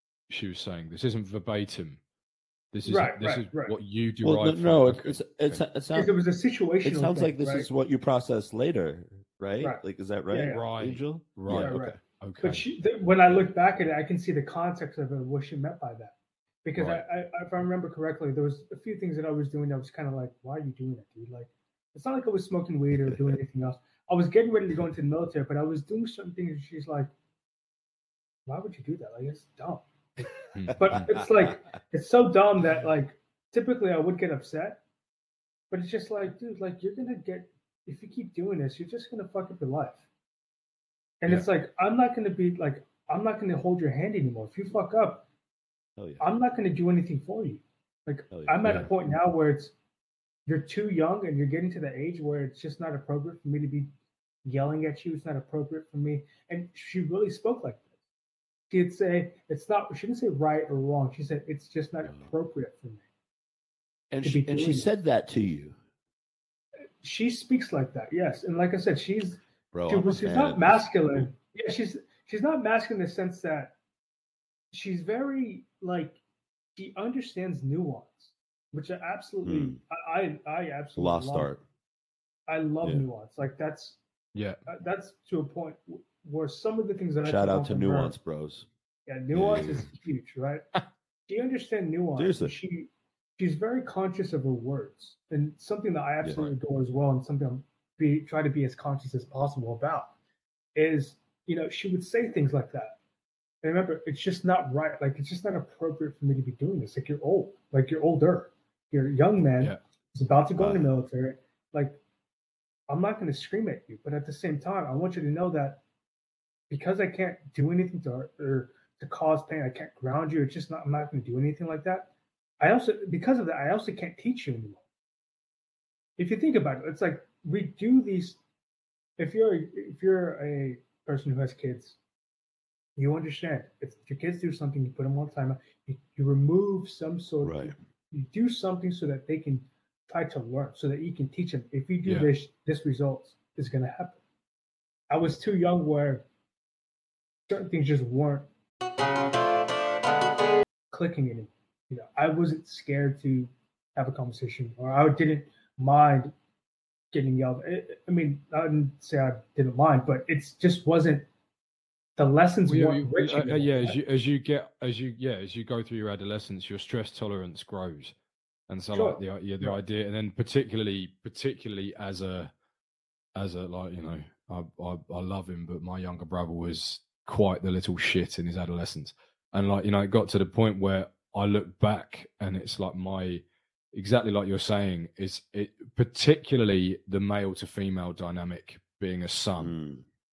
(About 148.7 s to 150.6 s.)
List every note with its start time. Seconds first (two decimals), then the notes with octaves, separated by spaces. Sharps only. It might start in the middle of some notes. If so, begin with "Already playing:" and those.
148.81 F#4
148.98 C#3 F#3 C#4 G#4
149.16 F4
149.33 F3 A3 D4 F4
149.68 F3 A3 D4
150.03 D3 G#3 B3 F4
150.21 F#4
150.38 D3 G#3 B3 G#4